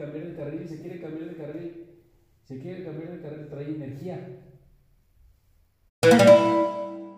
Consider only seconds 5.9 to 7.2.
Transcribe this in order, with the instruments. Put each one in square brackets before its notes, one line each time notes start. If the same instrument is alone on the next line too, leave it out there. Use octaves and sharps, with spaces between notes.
[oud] E3
A#3
G3
E4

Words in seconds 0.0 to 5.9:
cambiar de carril, se quiere cambiar de carril, se quiere cambiar de carril, trae energía.